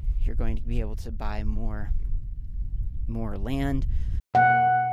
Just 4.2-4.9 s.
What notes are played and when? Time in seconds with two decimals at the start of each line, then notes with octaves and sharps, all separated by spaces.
4.34 B2 A#3 F#5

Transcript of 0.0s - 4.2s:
you're going to be able to buy more more land